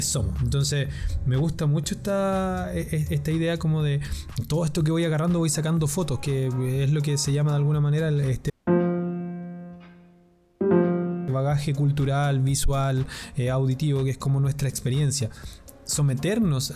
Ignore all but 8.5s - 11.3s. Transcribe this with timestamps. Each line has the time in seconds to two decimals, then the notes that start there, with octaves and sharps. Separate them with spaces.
8.67 F3
10.61 G3
10.71 F3